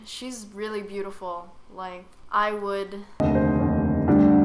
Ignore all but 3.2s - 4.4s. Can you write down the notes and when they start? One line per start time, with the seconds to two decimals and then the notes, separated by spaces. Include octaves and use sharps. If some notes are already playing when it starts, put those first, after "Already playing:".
Already playing: F1 D#2 D3 D#5
3.35 C5
3.59 F1 D#2 D3
4.07 D2 D3 G3 D4